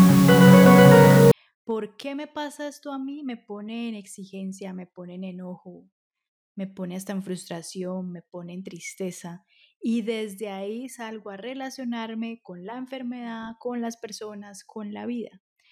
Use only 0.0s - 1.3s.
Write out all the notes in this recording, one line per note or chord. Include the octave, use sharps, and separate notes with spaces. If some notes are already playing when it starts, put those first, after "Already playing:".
Already playing: F#3 C#4
C#3
F#3 B4
B4
C#3
C#5
B3 C#5
B4
C#3
A#4
G#3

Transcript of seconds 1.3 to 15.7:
¿Por qué me pasa esto a mí? Me pone en exigencia, me pone en enojo, me pone hasta en frustración, me pone en tristeza. Y desde ahí salgo a relacionarme con la enfermedad, con las personas, con la vida.